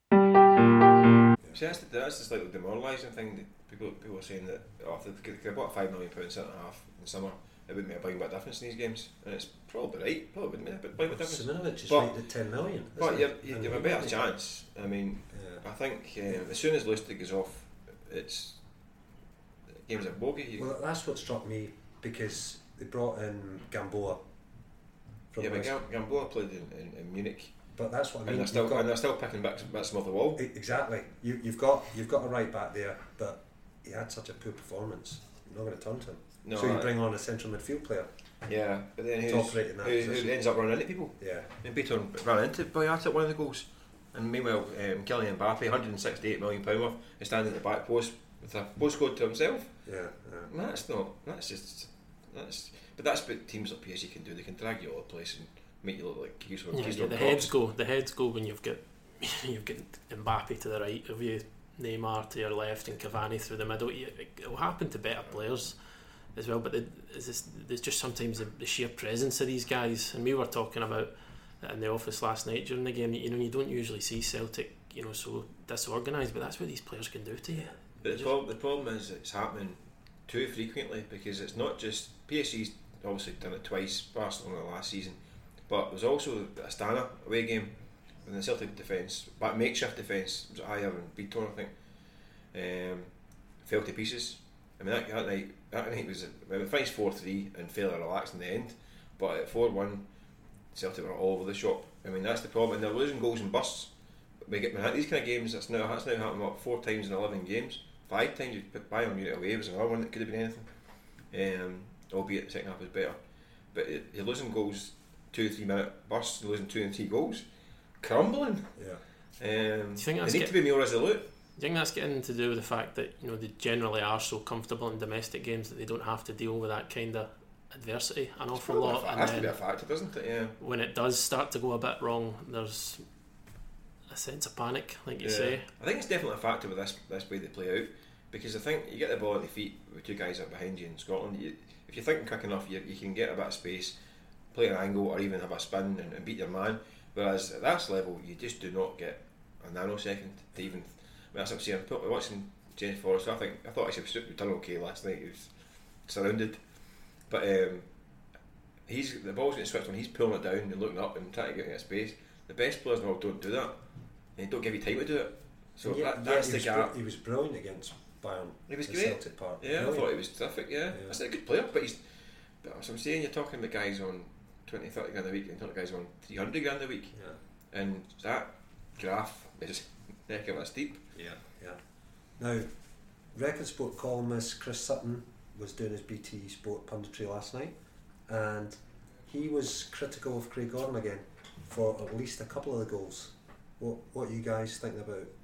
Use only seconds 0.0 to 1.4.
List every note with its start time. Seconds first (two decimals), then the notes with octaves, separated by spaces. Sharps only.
0.12 G3
0.34 G4
0.57 A#2
0.81 G4
1.03 A#2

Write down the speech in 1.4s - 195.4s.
Yeah. See, that's, the, that's the slightly demoralising thing. That people people are saying that oh, if they've bought a five million pound centre half in summer, it wouldn't make a big bit difference in these games, and it's probably right. Probably wouldn't make a big difference. Simunovic is but, right ten million. But you have a better chance. I mean, yeah. I think um, as soon as Lustig goes off, it's games at bogey. Well, that's what struck me because they brought in Gamboa. yeah, but Gam- Gamboa played in, in, in, Munich. But that's what I mean. And they're still, got, and they're still picking bits, bits off the wall. Exactly. You, you've got you've got a right back there, but he had such a poor performance. You're not going to turn to him. No, so you bring on a central midfield player. Yeah, but then who's, who, who ends up running into people. Yeah. And Bitton ran into Boyata at one of the goals. And meanwhile, um, Kylian Mbappe, 168 million pound worth, is standing at the back post with a postcode to himself. Yeah, yeah. that's not. That's just. That's. But that's what teams like PSG can do. They can drag you all the place and make you look like keystone. Yeah, yeah the heads go. The heads go when you've got you've got Mbappe to the right of you, Neymar to your left, and Cavani through the middle. It will happen to better players as well. But there's just sometimes the, the sheer presence of these guys, and we were talking about in the office last night during the game. You know, you don't usually see Celtic, you know, so disorganised, but that's what these players can do to you. But the, the problem is it's happening too frequently because it's not just PSG's obviously done it twice, Barcelona last season, but there's also the Astana away game with the Celtic defence, but makeshift defence, was Ajer and Bitton, I think, um, fell to pieces. I mean, that, that night, that night was, well, it finished 4 3 and fairly relaxed in the end, but at 4 1, Celtic were all over the shop. I mean, that's the problem, and they're losing goals and busts. We get these kind of games. That's now that's now happened what four times in eleven games five times you put Bayern Munich away it was another one that could have been anything. Um, albeit the second half was better. But you're losing goals two or three minute busts, losing two and three goals, crumbling. Yeah. Um, Do you think they need get, to be more resolute. Do you think that's getting to do with the fact that you know they generally are so comfortable in domestic games that they don't have to deal with that kind of adversity an awful lot? It has to be a factor, doesn't it? Yeah. When it does start to go a bit wrong, there's a sense of panic, like you yeah. say. I think it's definitely a factor with this this way they play out because I think you get the ball at the feet with two guys up behind you in Scotland. You, if you're thinking quick enough, you, you can get a bit of space, play an angle, or even have a spin and, and beat your man. Whereas at that level, you just do not get a nanosecond to even. I mean, what I'm saying. I'm watching James Forrest, I think I thought I should have done okay last night. He was surrounded, but um, he's the ball's getting switched on. He's pulling it down and looking up and trying to get in space. The best players in the world don't do that. They don't give you time to do it. So yeah, that, that's yeah, the gap. Br- he was brilliant against Bayern. He was great. Celtic part. Yeah, brilliant. I thought he was terrific. Yeah, yeah. that's a good player. But he's. But as I'm saying, you're talking about guys on 20, 30 grand a week, and talking guys on 300 grand a week. Yeah. And that graph is neck of a steep. Yeah, yeah. Now, Record Sport columnist Chris Sutton was doing his BT Sport punditry last night, and he was critical of Craig Gordon again for at least a couple of the goals. What what you guys thinking about